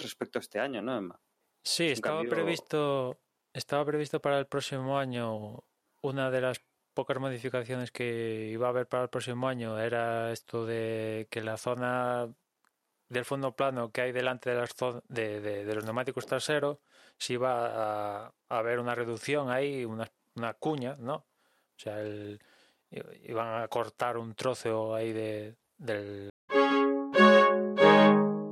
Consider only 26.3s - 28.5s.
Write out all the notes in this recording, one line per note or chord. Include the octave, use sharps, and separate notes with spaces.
C#4 G#4 C#5
G#3 F#4 C#5
D#3 G#3 D#4 G#4 C#5